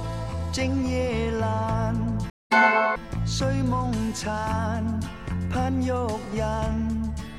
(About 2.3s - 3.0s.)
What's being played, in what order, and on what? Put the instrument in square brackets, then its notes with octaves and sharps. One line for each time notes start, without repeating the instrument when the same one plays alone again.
[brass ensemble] A3 [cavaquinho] A4 C5 F#5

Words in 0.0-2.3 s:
正夜阑，